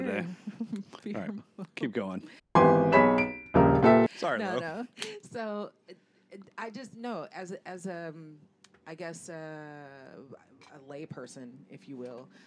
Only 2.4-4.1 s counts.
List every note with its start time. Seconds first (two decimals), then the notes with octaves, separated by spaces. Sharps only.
2.55 G#1 E3 B3 G4 G#5 C6
2.92 B1 G#4 C#5 B5 B6 E7
3.18 D7
3.54 D#1 A#1 C#3 A#4
3.83 A#2 G4 A4 B4 E5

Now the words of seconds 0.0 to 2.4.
today. beer All right, keep going.